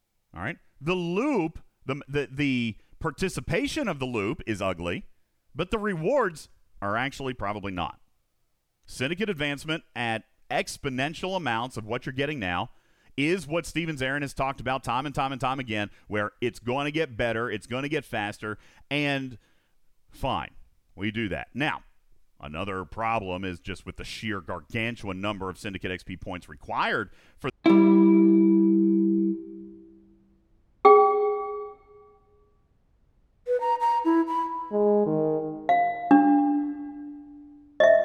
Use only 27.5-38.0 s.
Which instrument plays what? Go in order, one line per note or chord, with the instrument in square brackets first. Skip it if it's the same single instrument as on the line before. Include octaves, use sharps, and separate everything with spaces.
[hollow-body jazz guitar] G3 E4
[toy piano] G#4 G5
[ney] B4
A#5
A#5
E4
B5
[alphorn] G#3
D#3
[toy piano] F5
D4
D#5 E5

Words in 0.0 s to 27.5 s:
All right? The loop, the, the, the participation of the loop is ugly, but the rewards are actually probably not. Syndicate advancement at exponential amounts of what you're getting now is what Stevens Aaron has talked about time and time and time again, where it's going to get better, it's going to get faster, and fine, we do that. Now, another problem is just with the sheer gargantuan number of Syndicate XP points required for